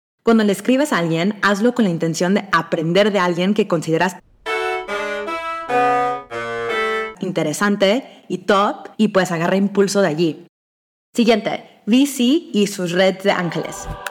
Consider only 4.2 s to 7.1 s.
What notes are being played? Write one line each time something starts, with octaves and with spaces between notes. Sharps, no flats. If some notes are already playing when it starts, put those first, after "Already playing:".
E4 F#4 A4
G#3 D4
E4
C#3 B3
A#2
G3 A3 E4 A4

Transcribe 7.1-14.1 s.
interesante y top y pues agarra impulso de allí. Siguiente, VC y sus redes de ángeles.